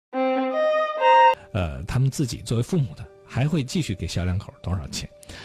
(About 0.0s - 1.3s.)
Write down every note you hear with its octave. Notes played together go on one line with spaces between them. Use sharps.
C4
D#5
C5 A#5